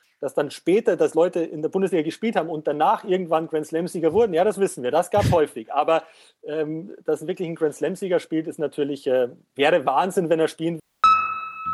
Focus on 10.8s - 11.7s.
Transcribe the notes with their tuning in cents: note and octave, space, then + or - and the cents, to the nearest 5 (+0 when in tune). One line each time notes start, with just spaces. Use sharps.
E6 -30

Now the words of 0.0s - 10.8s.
dass dann später, dass Leute in der Bundesliga gespielt haben und danach irgendwann Grand Slam-Sieger wurden, ja, das wissen wir, das gab häufig. Aber ähm, dass wirklich ein Grand Slam-Sieger spielt, ist natürlich, äh, wäre Wahnsinn, wenn er spielen